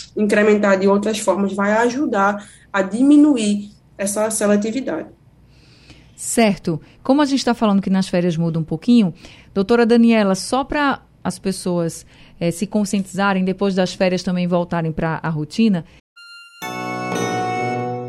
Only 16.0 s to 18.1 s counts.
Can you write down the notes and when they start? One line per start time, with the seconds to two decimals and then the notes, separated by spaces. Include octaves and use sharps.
16.17 F6
16.62 B1 F#5 A5 C#6 E6
17.12 A#1 F#4
17.55 B2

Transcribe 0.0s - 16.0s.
incrementar de outras formas, vai ajudar a diminuir essa seletividade. Certo. Como a gente está falando que nas férias muda um pouquinho, doutora Daniela, só para as pessoas é, se conscientizarem, depois das férias também voltarem para a rotina,